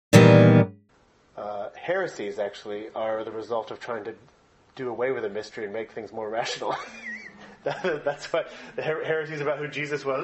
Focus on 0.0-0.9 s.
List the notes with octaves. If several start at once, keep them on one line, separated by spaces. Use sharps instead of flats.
A#2 D#3 E3 G3 B3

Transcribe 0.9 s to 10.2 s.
uh, heresies actually are the result of trying to do away with a mystery and make things more rational. that, that's what the her- heresies about who Jesus was.